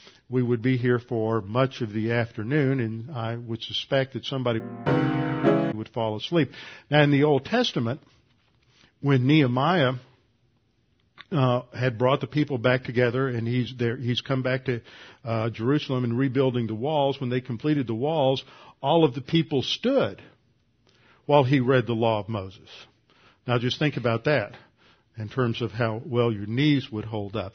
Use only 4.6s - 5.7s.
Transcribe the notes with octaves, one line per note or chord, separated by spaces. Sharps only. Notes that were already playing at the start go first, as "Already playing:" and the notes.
Already playing: A#2 G3 B3
C#2 C3 D#3 B4
C#3 E3 G#3 C#4 E4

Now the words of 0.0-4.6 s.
we would be here for much of the afternoon, and I would suspect that somebody